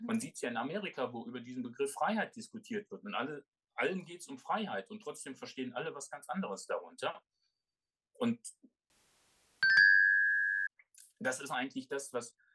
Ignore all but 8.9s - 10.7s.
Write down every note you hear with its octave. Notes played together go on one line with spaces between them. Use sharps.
G6
A6
G#6